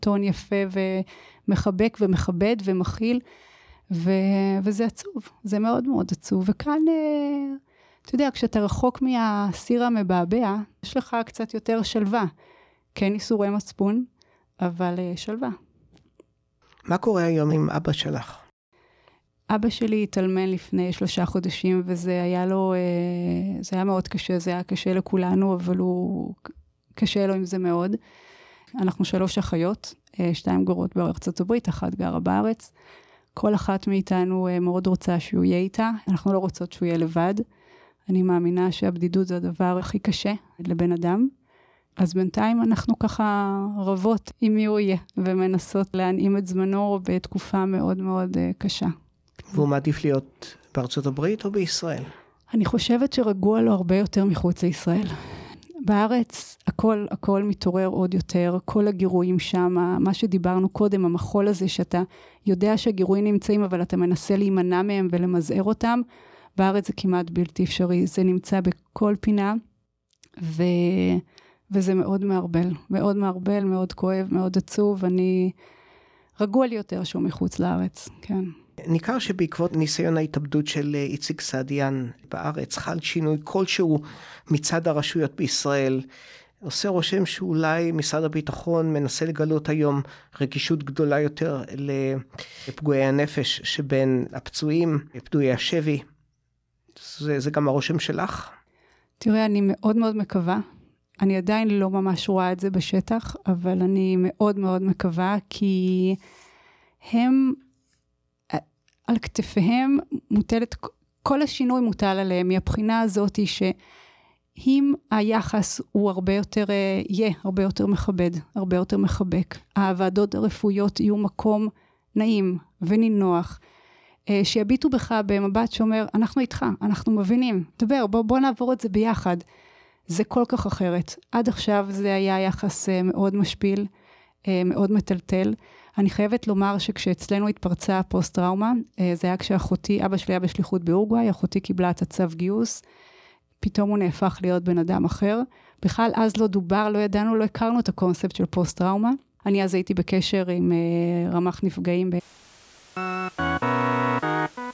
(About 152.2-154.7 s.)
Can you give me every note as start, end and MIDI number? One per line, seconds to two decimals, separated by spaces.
152.96 153.28 54
152.96 153.28 88
153.39 153.57 40
153.39 153.57 61
153.39 153.57 78
153.62 154.18 47
153.62 154.18 59
153.62 154.18 61
153.62 154.18 70
153.62 154.18 76
154.23 154.46 51
154.23 154.46 63
154.23 154.46 66
154.23 154.46 68
154.23 154.46 70
154.57 154.70 59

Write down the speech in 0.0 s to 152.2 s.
טון יפה ומחבק ומכבד ומכיל, ו, וזה עצוב, זה מאוד מאוד עצוב. וכאן, אה, אתה יודע, כשאתה רחוק מהסיר המבעבע, יש לך קצת יותר שלווה. כן ייסורי מצפון, אבל uh, שלווה. מה קורה היום עם אבא שלך? אבא שלי התאלמן לפני שלושה חודשים, וזה היה לו, אה, זה היה מאוד קשה, זה היה קשה לכולנו, אבל הוא, קשה לו עם זה מאוד. אנחנו שלוש אחיות, אה, שתיים גורות בארצות הברית, אחת גרה בארץ. כל אחת מאיתנו מאוד רוצה שהוא יהיה איתה, אנחנו לא רוצות שהוא יהיה לבד. אני מאמינה שהבדידות זה הדבר הכי קשה לבן אדם. אז בינתיים אנחנו ככה רבות עם מי הוא יהיה, ומנסות להנעים את זמנו בתקופה מאוד מאוד קשה. והוא מעדיף להיות בארצות הברית או בישראל? אני חושבת שרגוע לו הרבה יותר מחוץ לישראל. בארץ הכל, הכל מתעורר עוד יותר, כל הגירויים שם, מה שדיברנו קודם, המחול הזה שאתה יודע שהגירויים נמצאים, אבל אתה מנסה להימנע מהם ולמזער אותם, בארץ זה כמעט בלתי אפשרי, זה נמצא בכל פינה, ו... וזה מאוד מערבל, מאוד מערבל, מאוד כואב, מאוד עצוב, אני... רגוע לי יותר שהוא מחוץ לארץ, כן. ניכר שבעקבות ניסיון ההתאבדות של אה, איציק סעדיאן בארץ חל שינוי כלשהו מצד הרשויות בישראל. עושה רושם שאולי משרד הביטחון מנסה לגלות היום רגישות גדולה יותר לפגועי הנפש שבין הפצועים, פדויי השבי. זה, זה גם הרושם שלך? תראה, אני מאוד מאוד מקווה. אני עדיין לא ממש רואה את זה בשטח, אבל אני מאוד מאוד מקווה, כי הם על כתפיהם מוטלת, כל השינוי מוטל עליהם מהבחינה הזאת שאם היחס הוא הרבה יותר, אה, יהיה הרבה יותר מכבד, הרבה יותר מחבק, הוועדות הרפואיות יהיו מקום נעים ונינוח, אה, שיביטו בך במבט שאומר, אנחנו איתך, אנחנו מבינים, דבר, בוא, בוא נעבור את זה ביחד. זה כל כך אחרת. עד עכשיו זה היה יחס אה, מאוד משפיל, מאוד מטלטל. אני חייבת לומר שכשאצלנו התפרצה הפוסט-טראומה, אה, זה היה כשאחותי, אבא שלי היה בשליחות באורוגוואי, אחותי קיבלה את הצו גיוס, פתאום הוא נהפך להיות בן אדם אחר. בכלל אז לא דובר, לא ידענו, לא הכרנו את הקונספט של פוסט-טראומה. אני אז הייתי בקשר עם uh, רמ"ח נפגעים